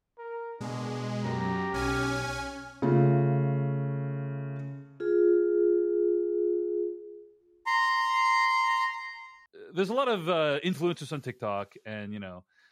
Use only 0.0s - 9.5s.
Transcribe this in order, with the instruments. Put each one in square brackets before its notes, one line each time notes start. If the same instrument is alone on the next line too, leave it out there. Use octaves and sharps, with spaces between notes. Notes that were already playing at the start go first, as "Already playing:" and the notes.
[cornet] A#4
[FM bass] B2 [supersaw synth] G#3 [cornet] D4
[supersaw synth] F#2 [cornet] G4 [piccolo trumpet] A#5
[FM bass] B1 [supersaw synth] C#4 G#5 [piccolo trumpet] F6
[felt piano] C#3 A3 F4
[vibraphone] F4 G#4
[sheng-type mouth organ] A#5 C6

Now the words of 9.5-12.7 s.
there's a lot of uh, influencers on TikTok, and you know,